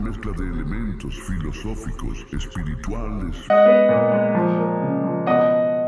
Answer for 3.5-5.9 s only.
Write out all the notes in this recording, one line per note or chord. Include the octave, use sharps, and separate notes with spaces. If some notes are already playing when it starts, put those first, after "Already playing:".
Already playing: G#3 D#5 F#5
B3
A#2
G#3
F3
A#3
C#3
F3
B2 D#5 F#5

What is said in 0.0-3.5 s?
mezcla de elementos filosóficos, espirituales,